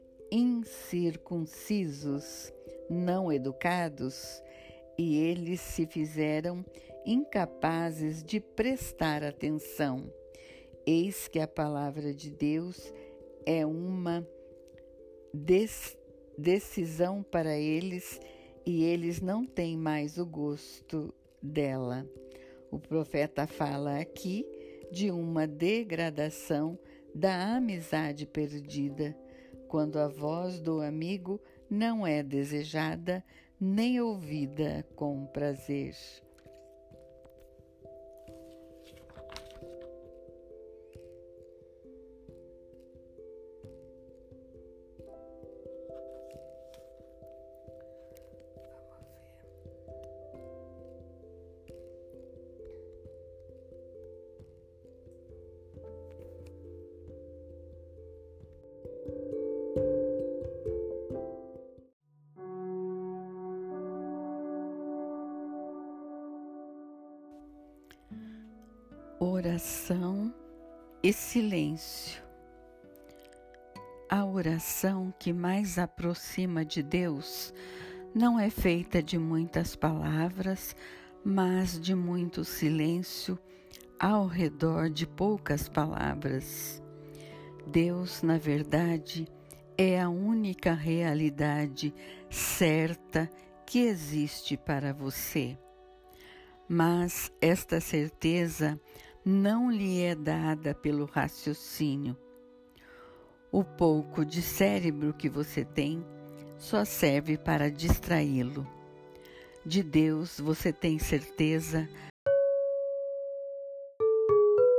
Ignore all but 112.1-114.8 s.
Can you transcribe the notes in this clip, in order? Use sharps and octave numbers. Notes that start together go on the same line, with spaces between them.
C#5
A4
G#4
B4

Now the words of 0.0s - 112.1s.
incircuncisos, não educados, e eles se fizeram incapazes de prestar atenção. Eis que a palavra de Deus é uma decisão para eles e eles não têm mais o gosto dela. O profeta fala aqui de uma degradação da amizade perdida quando a voz do amigo não é desejada nem ouvida com prazer. Oração e silêncio. A oração que mais aproxima de Deus não é feita de muitas palavras, mas de muito silêncio ao redor de poucas palavras. Deus, na verdade, é a única realidade certa que existe para você. Mas esta certeza não lhe é dada pelo raciocínio. O pouco de cérebro que você tem só serve para distraí-lo. De Deus você tem certeza